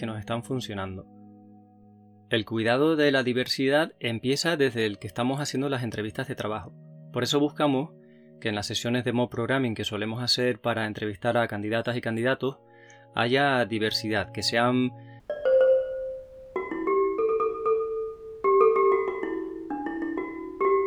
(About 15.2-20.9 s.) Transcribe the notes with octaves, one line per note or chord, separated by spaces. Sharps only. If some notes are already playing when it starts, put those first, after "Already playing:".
D5
C5
C5
F#4
E4
G4
A4
A4
A4
A4
G4
A4
G4
F#4
F#4
E4
D4
E4
E4
F#4
G4
F#4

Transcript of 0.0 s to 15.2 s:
nos están funcionando. El cuidado de la diversidad empieza desde el que estamos haciendo las entrevistas de trabajo. Por eso buscamos que en las sesiones de mob programming que solemos hacer para entrevistar a candidatas y candidatos haya diversidad, que sean